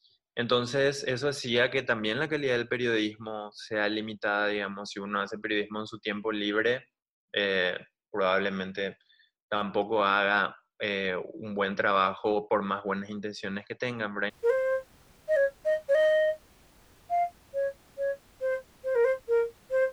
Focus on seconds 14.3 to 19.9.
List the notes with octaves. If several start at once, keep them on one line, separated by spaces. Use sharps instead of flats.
A#4
C5
D#5
C#5
D#5
C#5
D#5
F5
C#5
C#5
C5
C5
A#4
C5
A#4
C5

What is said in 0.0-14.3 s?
Entonces, eso hacía que también la calidad del periodismo sea limitada, digamos, si uno hace periodismo en su tiempo libre, eh, probablemente tampoco haga eh, un buen trabajo por más buenas intenciones que tengan, ¿verdad?